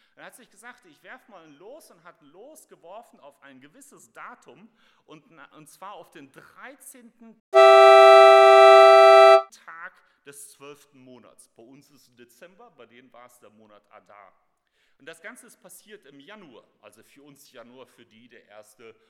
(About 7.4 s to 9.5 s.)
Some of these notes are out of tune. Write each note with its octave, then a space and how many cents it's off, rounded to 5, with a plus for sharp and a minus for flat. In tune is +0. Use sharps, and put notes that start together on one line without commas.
G4 +0 E5 +0